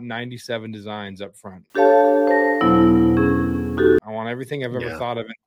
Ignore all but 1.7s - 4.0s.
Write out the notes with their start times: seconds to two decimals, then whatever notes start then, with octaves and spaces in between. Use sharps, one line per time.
1.75 D4 G4 A4 C#5 F5 A5
2.27 C5 A5 A#6
2.61 E2 B2 F#3 B3 E4
2.78 E4
3.17 C#4 G#4
3.77 D#4 F#4 G4 A4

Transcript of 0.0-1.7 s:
97 designs up front.